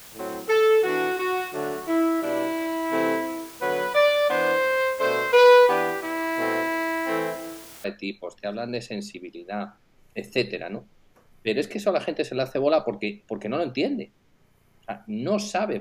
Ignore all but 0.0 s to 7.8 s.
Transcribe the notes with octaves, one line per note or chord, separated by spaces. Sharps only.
A2 F#3 C4
A4
E3 B3 D4 F#4
F#4
D3 F#3 A3 D4 F#4
E4
B2 G3 D4 E4
C3 E3 A3 C4
D3 F#3 B3 B4
D5
E3 B3 D4 C5
B2 A3 D4 C5
B4
E3 B3 D4 G4
E4
B2 A3 C4
E3 A3 C4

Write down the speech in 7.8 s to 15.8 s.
de tipos, te hablan de sensibilidad, etcétera, ¿no? Pero es que eso a la gente se le hace bola porque, porque no lo entiende. no sabe